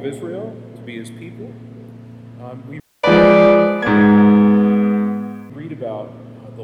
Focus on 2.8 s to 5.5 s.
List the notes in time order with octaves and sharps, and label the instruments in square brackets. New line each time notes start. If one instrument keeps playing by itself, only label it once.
[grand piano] F3 G#3 B4 [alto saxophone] D5
[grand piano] G#2 G#6 [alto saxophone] B3